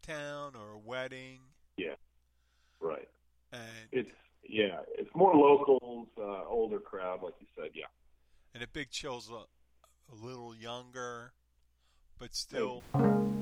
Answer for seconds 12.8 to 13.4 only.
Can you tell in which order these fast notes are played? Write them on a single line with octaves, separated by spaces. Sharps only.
C#3 A#3 G#3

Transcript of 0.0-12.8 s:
town or a wedding. Yeah. Right. And It's yeah, it's more locals, uh, older crowd, like you said. Yeah, and the Big Chill's a, a little younger, but still.